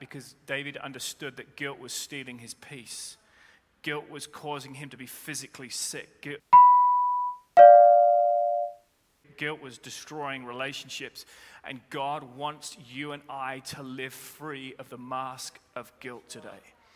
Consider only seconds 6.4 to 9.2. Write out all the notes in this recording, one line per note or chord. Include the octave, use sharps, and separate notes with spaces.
B5
D5 F5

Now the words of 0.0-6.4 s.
Because David understood that guilt was stealing his peace. Guilt was causing him to be physically sick.